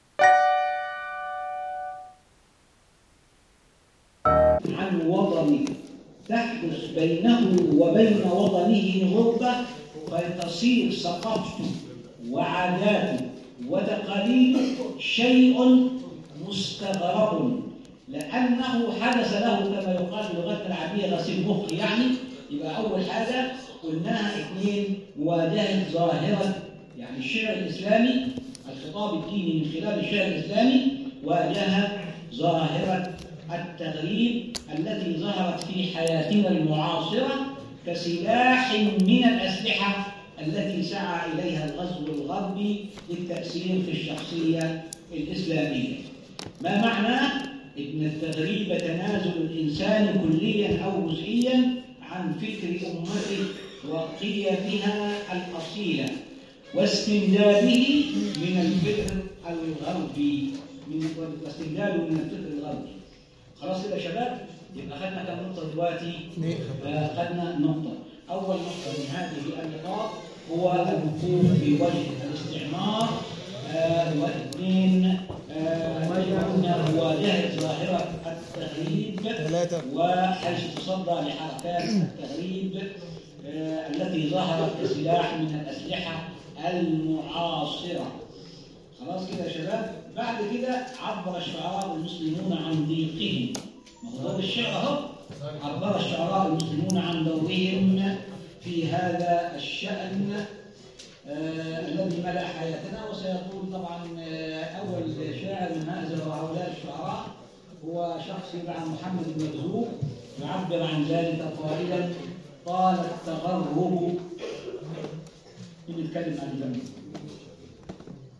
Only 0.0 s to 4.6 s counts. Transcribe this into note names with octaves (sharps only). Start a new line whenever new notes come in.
D5 F#5 A#6
D#1 D#5 F#5 E6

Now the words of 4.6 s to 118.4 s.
عن وطنه. تحدث بينه وبين وطنه غربة فتصير ثقافته وعاداته وتقاليده شيء مستغرب. لأنه حدث له كما يقال بلغة العربية غسيل مخ يعني يبقى أول حاجة قلناها اثنين مواجهة ظاهرة يعني الشعر الإسلامي الخطاب الديني من خلال الشعر الإسلامي واجه ظاهرة التغريب التي ظهرت في حياتنا المعاصرة كسلاح من الأسلحة التي سعى إليها الغزو الغربي للتأثير في الشخصية الإسلامية. ما معنى؟ إن التغريب تنازل الإنسان كليا أو جزئيا عن فكر أمته وقيمها الأصيلة. واستمداده من الفكر الغربي من واستمداده من الفكر الغربي. خلاص كده يا شباب؟ يبقى خدنا كم نقطة دلوقتي؟ آه، خدنا نقطة. أول نقطة من هذه النقاط هو الوقوف في وجه الاستعمار. آه، واثنين آه، قلنا مواجهة ظاهرة التغريب. وحيث تصدى لحركات التغريب آه، التي ظهرت كسلاح من الأسلحة المعاصرة. خلاص كده يا شباب؟ بعد كده عبر الشعراء المسلمون عن ضيقهم. دور الشعر أهو. عبر الشعراء المسلمون عن دورهم في هذا الشأن آه الذي ملأ حياتنا. وسيكون طبعا آه أول شاعر من هؤلاء الشعراء هو شخص يدعى محمد بن مرزوق يعبر عن ذلك قائلا طال التغرب يتكلم عن الجنة